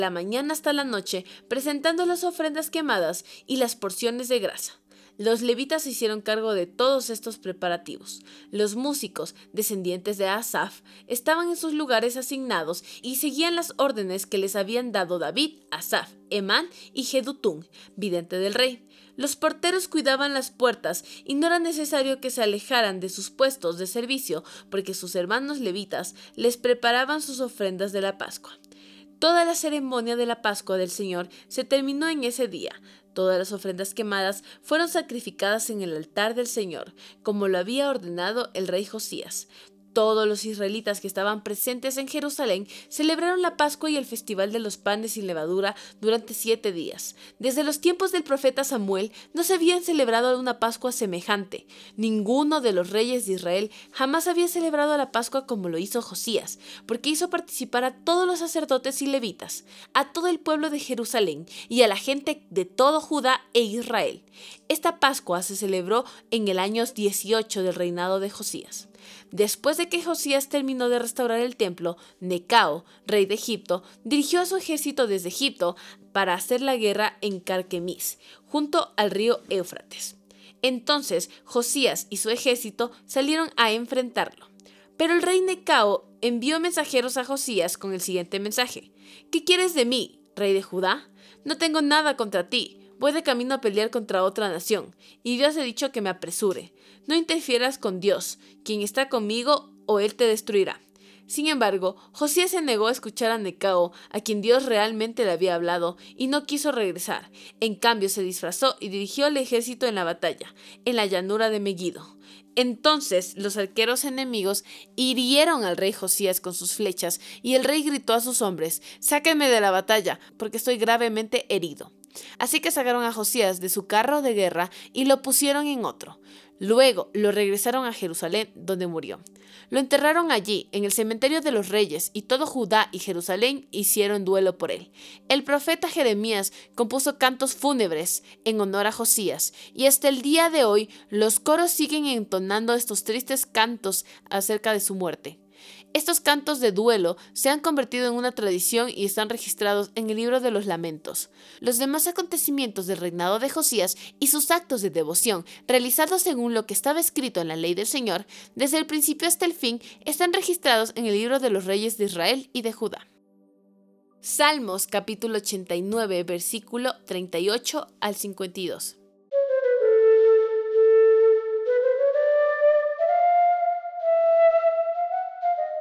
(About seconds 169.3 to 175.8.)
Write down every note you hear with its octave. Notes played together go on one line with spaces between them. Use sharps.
C#5
C5
B4
A4
A4
B4
C5
C#5
D5
E5
F5
E5
F5
F#5
F5
D#5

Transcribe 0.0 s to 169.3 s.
la mañana hasta la noche presentando las ofrendas quemadas y las porciones de grasa. Los levitas se hicieron cargo de todos estos preparativos. Los músicos, descendientes de Asaf, estaban en sus lugares asignados y seguían las órdenes que les habían dado David, Asaf, Emán y Jedutún, vidente del rey. Los porteros cuidaban las puertas y no era necesario que se alejaran de sus puestos de servicio porque sus hermanos levitas les preparaban sus ofrendas de la Pascua. Toda la ceremonia de la Pascua del Señor se terminó en ese día. Todas las ofrendas quemadas fueron sacrificadas en el altar del Señor, como lo había ordenado el rey Josías. Todos los israelitas que estaban presentes en Jerusalén celebraron la Pascua y el Festival de los Panes sin Levadura durante siete días. Desde los tiempos del profeta Samuel no se habían celebrado una Pascua semejante. Ninguno de los reyes de Israel jamás había celebrado la Pascua como lo hizo Josías, porque hizo participar a todos los sacerdotes y levitas, a todo el pueblo de Jerusalén y a la gente de todo Judá e Israel. Esta Pascua se celebró en el año 18 del reinado de Josías. Después de que Josías terminó de restaurar el templo, Necao, rey de Egipto, dirigió a su ejército desde Egipto para hacer la guerra en Carquemis, junto al río Éufrates. Entonces Josías y su ejército salieron a enfrentarlo. Pero el rey Necao envió mensajeros a Josías con el siguiente mensaje. ¿Qué quieres de mí, rey de Judá? No tengo nada contra ti Voy de camino a pelear contra otra nación, y Dios ha dicho que me apresure. No interfieras con Dios, quien está conmigo, o Él te destruirá. Sin embargo, Josías se negó a escuchar a Necao, a quien Dios realmente le había hablado, y no quiso regresar. En cambio, se disfrazó y dirigió al ejército en la batalla, en la llanura de Megiddo. Entonces los arqueros enemigos hirieron al rey Josías con sus flechas, y el rey gritó a sus hombres, Sáquenme de la batalla, porque estoy gravemente herido. Así que sacaron a Josías de su carro de guerra y lo pusieron en otro. Luego lo regresaron a Jerusalén, donde murió. Lo enterraron allí, en el cementerio de los reyes, y todo Judá y Jerusalén hicieron duelo por él. El profeta Jeremías compuso cantos fúnebres en honor a Josías, y hasta el día de hoy los coros siguen entonando estos tristes cantos acerca de su muerte. Estos cantos de duelo se han convertido en una tradición y están registrados en el libro de los lamentos. Los demás acontecimientos del reinado de Josías y sus actos de devoción, realizados según lo que estaba escrito en la ley del Señor, desde el principio hasta el fin, están registrados en el libro de los reyes de Israel y de Judá. Salmos capítulo 89 versículo 38 al 52.